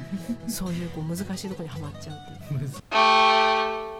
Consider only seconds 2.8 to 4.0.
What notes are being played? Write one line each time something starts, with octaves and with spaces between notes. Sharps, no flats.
A3 G4